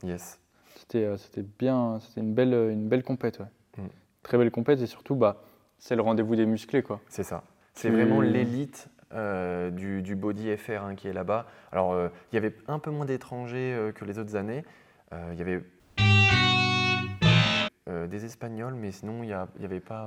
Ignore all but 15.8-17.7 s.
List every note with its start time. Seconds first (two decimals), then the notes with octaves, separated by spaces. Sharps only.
15.99 G#2 G4
16.30 G2 B2 F#4
17.22 A#2 E3 F#3 A4 D#5
17.45 A3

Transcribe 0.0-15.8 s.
Yes. C'était, euh, c'était bien, c'était une belle, une belle compète. ouais. Mm. Très belle compète et surtout, bah, c'est le rendez-vous des musclés, quoi. C'est ça. C'est Tu- vraiment l'élite euh, du, du body FR hein, qui est là-bas. Alors, euh, il y avait un peu moins d'étrangers euh, que les autres années. Euh, Il y avait